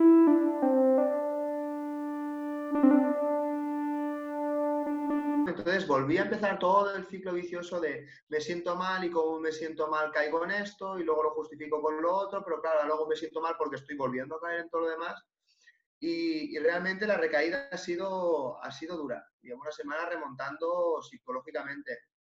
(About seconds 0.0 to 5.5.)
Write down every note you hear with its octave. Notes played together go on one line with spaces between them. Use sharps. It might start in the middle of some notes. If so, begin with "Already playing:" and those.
Already playing: E4
D4
C4
D4
D4
C4
D4
D4
D4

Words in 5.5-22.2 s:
Entonces volví a empezar todo el ciclo vicioso de me siento mal y como me siento mal caigo en esto y luego lo justifico con lo otro, pero claro, luego me siento mal porque estoy volviendo a caer en todo lo demás. Y, realmente la recaída ha sido, ha sido dura. Llevo una semana remontando psicológicamente.